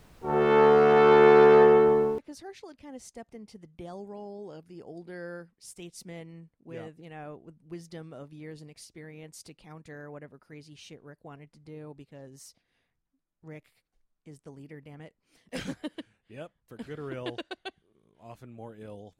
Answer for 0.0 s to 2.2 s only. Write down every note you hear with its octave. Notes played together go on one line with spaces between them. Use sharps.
D2 F#4 A4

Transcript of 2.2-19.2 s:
because Hershel had kind of stepped into the Dale role of the older statesman with, you know, with wisdom of years and experience to counter whatever crazy shit Rick wanted to do because Rick is the leader, damn it. Yep, for good or ill, often more ill.